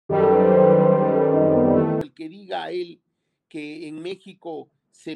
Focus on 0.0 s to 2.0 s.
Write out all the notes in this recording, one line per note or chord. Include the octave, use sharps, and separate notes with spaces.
F#2 D#3 G3 G4
A4
B4
C5
C5
B4
C5
C5
B4
A4
D#4
C4
B3
G3
D#3 E3 A3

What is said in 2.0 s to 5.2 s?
el que diga a él que en México se